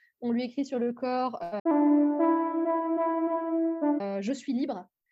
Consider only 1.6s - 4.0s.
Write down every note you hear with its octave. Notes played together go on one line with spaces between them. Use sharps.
E4
D4
E4
E4
E4
E4
D4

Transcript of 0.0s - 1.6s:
on lui écrit sur le corps